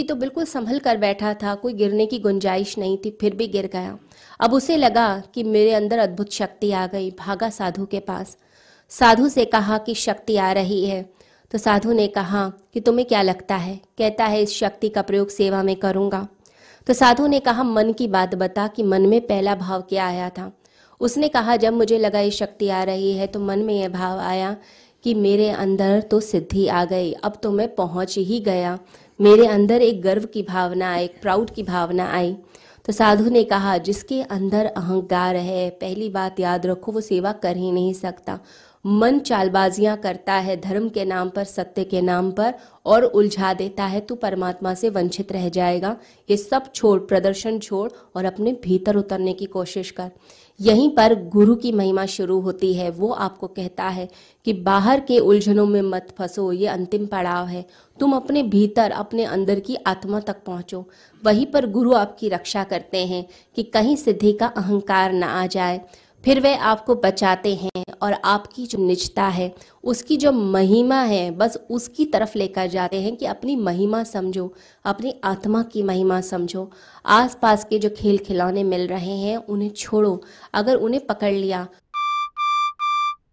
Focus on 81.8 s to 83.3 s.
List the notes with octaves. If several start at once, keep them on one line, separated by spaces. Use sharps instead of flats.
D6
D6
D6